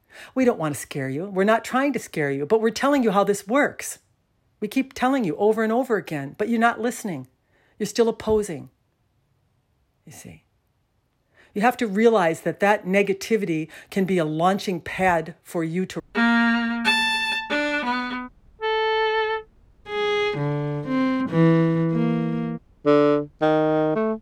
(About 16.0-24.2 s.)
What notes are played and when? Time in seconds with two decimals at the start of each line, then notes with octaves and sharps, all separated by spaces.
16.15 A#3
16.85 A5
17.50 D4
17.84 B3
18.61 A4
19.89 G#4
20.37 D3
20.87 C4
21.30 E3
21.92 A#3
22.86 D3
23.42 D#3
23.95 A3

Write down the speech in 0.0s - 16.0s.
We don't want to scare you. We're not trying to scare you, but we're telling you how this works. We keep telling you over and over again, but you're not listening. You're still opposing. You see. You have to realize that that negativity can be a launching pad for you to